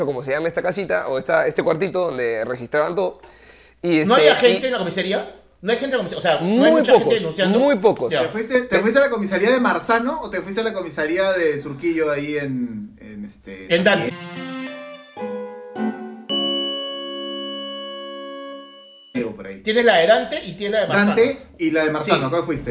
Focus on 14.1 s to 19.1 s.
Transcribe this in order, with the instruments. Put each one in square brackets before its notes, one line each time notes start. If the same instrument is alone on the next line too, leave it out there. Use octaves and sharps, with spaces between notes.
[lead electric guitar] F3
C4
D5
[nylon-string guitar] G#3 B4 G#5
G3 A3 C4 F#4
[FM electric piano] G#3 C#4 F4 [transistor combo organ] C#5 [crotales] F#7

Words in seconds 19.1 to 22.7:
Diego, por ahí? Tienes la de Dante y tienes la de Marzano. Dante y la de Sí. Marzano, ¿cuál fuiste?